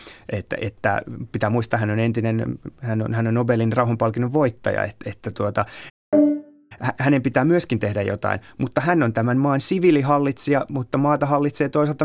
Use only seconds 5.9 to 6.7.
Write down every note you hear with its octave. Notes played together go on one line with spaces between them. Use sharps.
D4